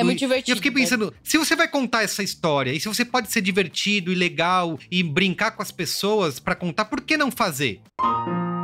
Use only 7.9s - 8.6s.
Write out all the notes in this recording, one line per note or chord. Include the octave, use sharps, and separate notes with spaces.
C6
A#2 A#5 D#6
F3